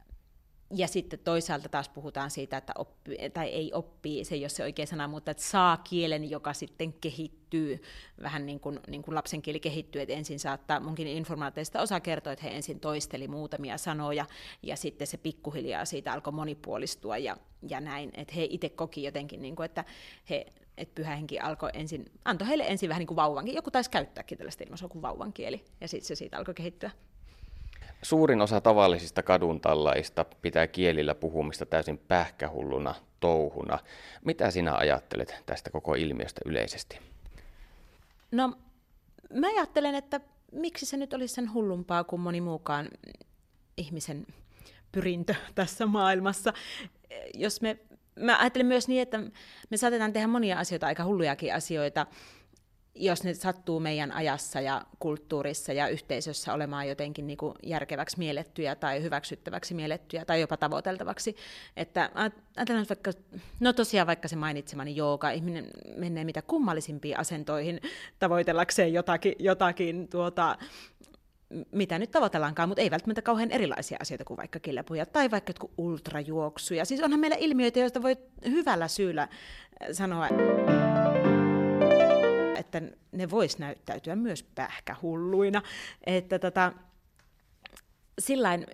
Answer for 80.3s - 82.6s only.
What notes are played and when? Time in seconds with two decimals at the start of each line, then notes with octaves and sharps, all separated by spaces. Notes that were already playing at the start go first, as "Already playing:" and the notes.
Already playing: A2 G3 C4 E4
80.39 A#4
80.49 D5
80.58 C5
80.67 F2 D3 A3 D4 D5
80.82 E5
80.96 E5
81.06 D5
81.15 C5
81.24 G2 D3 G3 A#3 D4
81.81 G3 C4 E4 D5
81.91 D5
82.00 E5
82.10 D5
82.23 A#4
82.38 E4